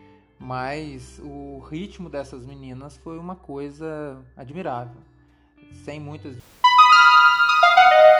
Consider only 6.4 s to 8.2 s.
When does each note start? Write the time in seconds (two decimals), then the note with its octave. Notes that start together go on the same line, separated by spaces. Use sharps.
6.64 B5
6.78 D#6
6.92 F6
7.49 D#6
7.63 F5
7.77 F#5
7.91 D#5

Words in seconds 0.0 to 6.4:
mas o ritmo dessas meninas foi uma coisa admirável, sem muitas